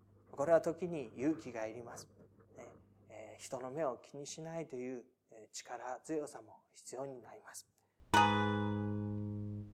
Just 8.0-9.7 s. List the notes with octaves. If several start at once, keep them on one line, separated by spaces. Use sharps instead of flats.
G#2 G#4 B4 A#5